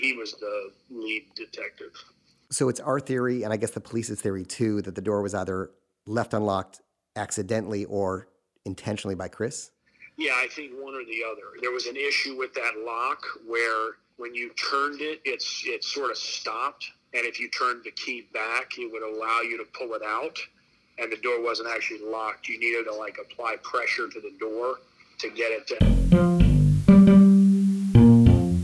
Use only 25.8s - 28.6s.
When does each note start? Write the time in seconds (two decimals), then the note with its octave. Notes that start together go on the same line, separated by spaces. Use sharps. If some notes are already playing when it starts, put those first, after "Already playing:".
25.81 F1
26.12 F3
26.40 G1
26.88 G3
27.07 G3
27.95 A#2
28.26 F2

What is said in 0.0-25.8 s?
he was the lead detective. So it's our theory, and I guess the police's theory too, that the door was either left unlocked accidentally or intentionally by Chris. Yeah, I think one or the other. There was an issue with that lock where when you turned it, it's it sort of stopped, and if you turned the key back, it would allow you to pull it out, and the door wasn't actually locked. You needed to like apply pressure to the door to get it to